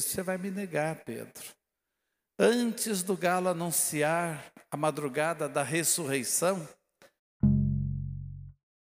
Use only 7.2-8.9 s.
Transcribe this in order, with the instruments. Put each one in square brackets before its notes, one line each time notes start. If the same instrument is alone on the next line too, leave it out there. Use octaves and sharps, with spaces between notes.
[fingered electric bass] F#1 C#3 G#3